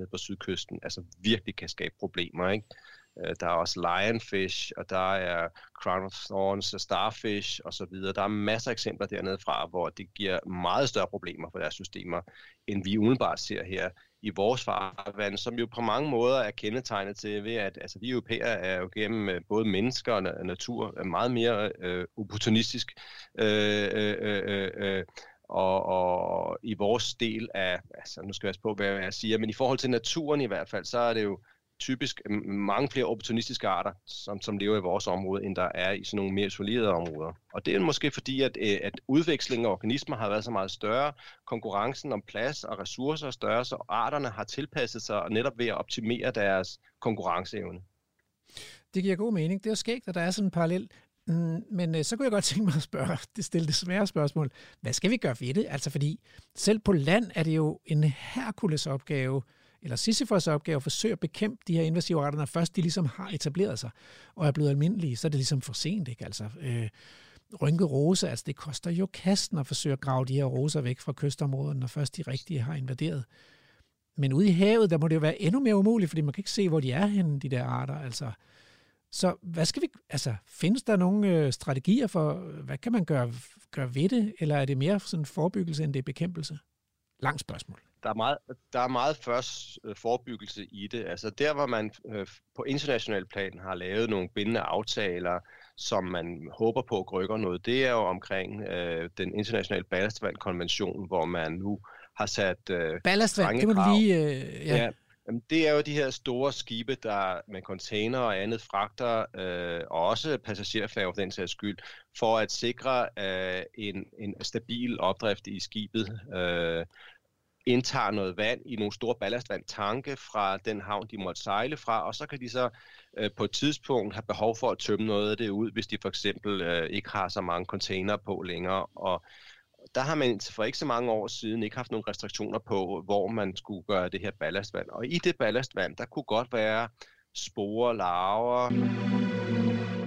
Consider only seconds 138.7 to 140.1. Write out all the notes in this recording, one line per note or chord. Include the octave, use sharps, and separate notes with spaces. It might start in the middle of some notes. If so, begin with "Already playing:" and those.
Already playing: A#2 G3 B3
B4
A2 F#3 A#3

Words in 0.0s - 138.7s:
er på sydkysten, altså virkelig kan skabe problemer, ikke? Øh, der er også lionfish, og der er crown of thorns, starfish osv. Der er masser af eksempler dernede fra, hvor det giver meget større problemer for deres systemer, end vi umiddelbart ser her i vores farvand, som jo på mange måder er kendetegnet til ved, at altså, vi europæer er jo gennem øh, både mennesker og natur øh, meget mere øh, opportunistisk. Øh, øh, øh, øh, og, og i vores del af, altså nu skal jeg passe på, hvad jeg siger, men i forhold til naturen i hvert fald, så er det jo typisk mange flere opportunistiske arter, som, som lever i vores område, end der er i sådan nogle mere isolerede områder. Og det er måske fordi, at, øh, at udvekslingen af organismer har været så meget større, konkurrencen om plads og ressourcer er større, så arterne har tilpasset sig netop ved at optimere deres konkurrenceevne. Det giver god mening. Det er skægt, at der er sådan en parallel. Mm, men øh, så kunne jeg godt tænke mig at spørge, det stille det svære spørgsmål. Hvad skal vi gøre ved det? Altså fordi selv på land er det jo en herkulesopgave opgave, eller Sisyfos opgave at forsøge at bekæmpe de her invasive arter, når først de ligesom har etableret sig og er blevet almindelige, så er det ligesom for sent, ikke? Altså, øh, rynket rose, altså det koster jo kasten at forsøge at grave de her roser væk fra kystområderne, når først de rigtige har invaderet. Men ude i havet, der må det jo være endnu mere umuligt, fordi man kan ikke se, hvor de er henne, de der arter. Altså, så hvad skal vi, altså, findes der nogle øh, strategier for, hvad kan man gøre, gøre ved det, eller er det mere sådan forebyggelse, end det er bekæmpelse? Langt spørgsmål der er meget, der er meget først øh, forebyggelse i det. Altså der, hvor man øh, på international plan har lavet nogle bindende aftaler, som man håber på at rykke noget, det er jo omkring øh, den internationale ballastvandkonvention, hvor man nu har sat øh, Ballastvand, det må du lige... Øh, ja. ja. Jamen, det er jo de her store skibe, der med container og andet fragter, øh, og også passagerfærger for den sags skyld, for at sikre øh, en, en stabil opdrift i skibet. Øh, indtager noget vand i nogle store ballastvandtanke fra den havn, de måtte sejle fra, og så kan de så øh, på et tidspunkt have behov for at tømme noget af det ud, hvis de for eksempel øh, ikke har så mange container på længere. Og der har man for ikke så mange år siden ikke haft nogle restriktioner på, hvor man skulle gøre det her ballastvand. Og i det ballastvand, der kunne godt være sporer, larver,